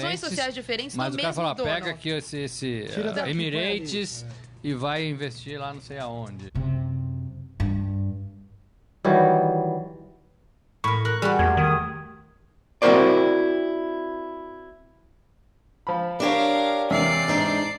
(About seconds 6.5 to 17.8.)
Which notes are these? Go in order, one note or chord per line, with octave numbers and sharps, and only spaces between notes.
F#2 C3
G2
D#3 E3 F#3 G3
A2 A#4 B5 C#6
A#4 F#6
G3 F#4 G#4
E2 A3 G4 G#6
D#3 D#6
C4 E4 F#4 A#4 C5 D5
F3 B5
D4 G4 A#4 C#5 F5
E2 C3 A#3 D5 C7
G#2 D4 D#4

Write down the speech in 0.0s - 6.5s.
São razões sociais diferentes, mas do o cara falou, pega aqui esse, esse uh, Emirates e vai investir lá não sei aonde.